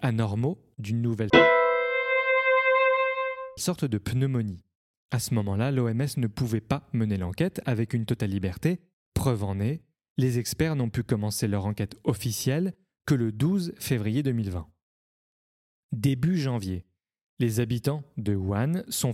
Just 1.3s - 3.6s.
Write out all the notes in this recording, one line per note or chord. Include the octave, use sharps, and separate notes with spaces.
B4 C5 E5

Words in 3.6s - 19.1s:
sorte de pneumonie. À ce moment-là, l'OMS ne pouvait pas mener l'enquête avec une totale liberté, preuve en est, les experts n'ont pu commencer leur enquête officielle que le 12 février 2020. Début janvier, les habitants de Wuhan sont